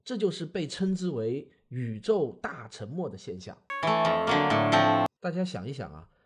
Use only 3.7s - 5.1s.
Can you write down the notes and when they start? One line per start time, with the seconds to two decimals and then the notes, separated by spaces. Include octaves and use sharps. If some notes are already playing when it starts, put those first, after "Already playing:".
Already playing: C#5
3.83 E3 A3
4.05 F2
4.27 D3 F#3 A#3
4.50 A2
4.72 F3 A3 C4